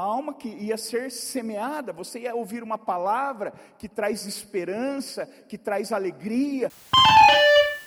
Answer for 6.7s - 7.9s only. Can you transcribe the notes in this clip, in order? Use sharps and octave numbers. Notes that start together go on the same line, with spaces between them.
C6
A5
G#5
D5